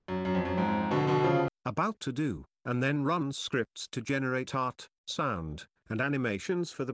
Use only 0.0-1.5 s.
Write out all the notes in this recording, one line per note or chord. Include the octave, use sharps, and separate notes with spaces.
F#2
F#2
F2
F#2
F2 G#2
B2 D3
B2 D3
C#3 F3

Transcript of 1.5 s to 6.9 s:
about to do, and then run scripts to generate art, sound, and animations for the